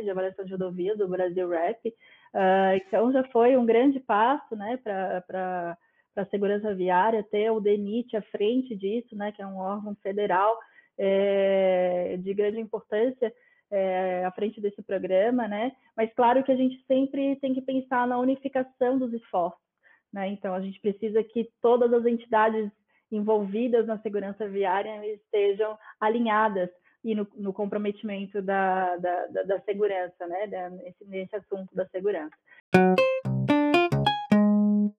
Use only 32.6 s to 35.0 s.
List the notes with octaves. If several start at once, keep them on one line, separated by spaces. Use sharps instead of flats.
F#3
C5
C2
D4
F4
C#2
G#5
G#3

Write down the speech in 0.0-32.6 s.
de avaliação de rodovias, do Brasil RAP, uh, então já foi um grande passo né, para a segurança viária ter o DENIT à frente disso, né, que é um órgão federal é, de grande importância é, à frente desse programa, né, mas claro que a gente sempre tem que pensar na unificação dos esforços, né, então a gente precisa que todas as entidades envolvidas na segurança viária estejam alinhadas e no, no comprometimento da, da, da, da, segurança, né, nesse, nesse assunto da segurança.